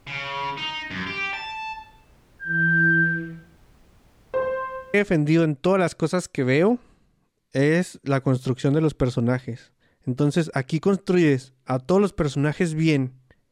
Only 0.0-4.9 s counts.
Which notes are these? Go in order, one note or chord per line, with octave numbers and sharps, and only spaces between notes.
C#3
D#4
F#2
G4
A5
E3 G6
C5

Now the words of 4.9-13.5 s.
he defendido en todas las cosas que veo es la construcción de los personajes. Entonces aquí construyes a todos los personajes bien